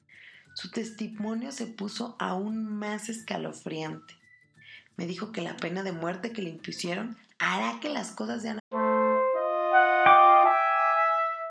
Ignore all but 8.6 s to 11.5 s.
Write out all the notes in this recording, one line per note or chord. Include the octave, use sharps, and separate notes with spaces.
A3 C5
F4 D#5
F#5
G5 D6
E5 G#5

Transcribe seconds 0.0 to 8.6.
Su testimonio se puso aún más escalofriante. Me dijo que la pena de muerte que le impusieron hará que las cosas sean